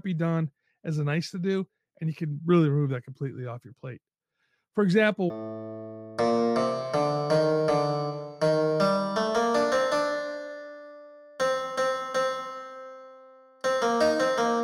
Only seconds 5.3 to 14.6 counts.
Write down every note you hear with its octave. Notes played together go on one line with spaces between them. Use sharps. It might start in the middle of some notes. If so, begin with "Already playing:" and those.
Already playing: A2
A#2
C3
D3
D#3
D3
D#3
G3
A3
A#3
D4
C4
D4
C4
C4
C4
C4
A#3
D#4
C4
A#3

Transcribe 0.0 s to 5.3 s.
be done is a nice to do, and you can really remove that completely off your plate. For example,